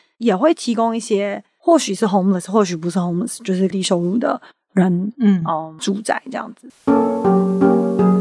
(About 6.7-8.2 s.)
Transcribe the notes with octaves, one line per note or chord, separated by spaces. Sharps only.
A#3 C#4 A4
F#3 G4
A#3 C#4 G4
F#3 G#4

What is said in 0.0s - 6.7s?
也会提供一些。或许是 homeless，或许不是 homeless，就是低收入的 人，嗯，哦，住宅这样子。